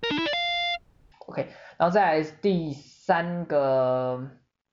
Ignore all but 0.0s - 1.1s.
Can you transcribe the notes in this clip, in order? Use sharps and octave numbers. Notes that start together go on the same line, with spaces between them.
A#4
D4
E4
D5
F5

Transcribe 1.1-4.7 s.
OK，然后再来第三个